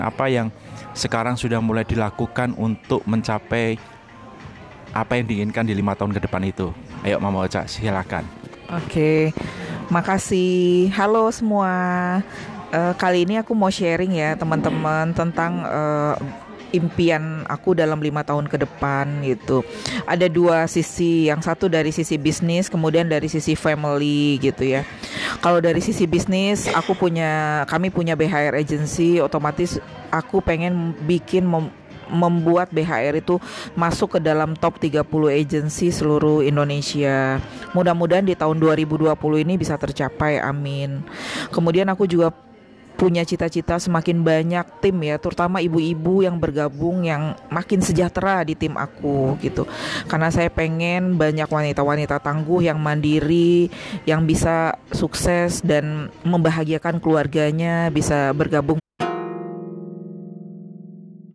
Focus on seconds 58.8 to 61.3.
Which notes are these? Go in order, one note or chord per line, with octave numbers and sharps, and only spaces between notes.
E3 F#3 G#3 A#3 F4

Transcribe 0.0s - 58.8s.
apa yang sekarang sudah mulai dilakukan untuk mencapai apa yang diinginkan di lima tahun ke depan itu? Ayo Mama Ocha, silakan. Oke, makasih. Halo semua. Uh, kali ini aku mau sharing ya teman-teman tentang uh, impian aku dalam lima tahun ke depan gitu. Ada dua sisi, yang satu dari sisi bisnis, kemudian dari sisi family gitu ya. Kalau dari sisi bisnis, aku punya, kami punya BHR agency, otomatis aku pengen bikin mem membuat BHR itu masuk ke dalam top 30 agency seluruh Indonesia. Mudah-mudahan di tahun 2020 ini bisa tercapai, amin. Kemudian aku juga punya cita-cita semakin banyak tim ya, terutama ibu-ibu yang bergabung yang makin sejahtera di tim aku gitu. Karena saya pengen banyak wanita-wanita tangguh yang mandiri, yang bisa sukses dan membahagiakan keluarganya bisa bergabung